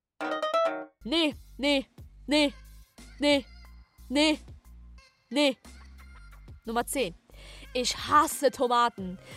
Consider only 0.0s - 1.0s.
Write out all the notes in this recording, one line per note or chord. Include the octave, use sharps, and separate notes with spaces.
D#3 F#3 B3
D#5
D#5
E5
D#3 F#3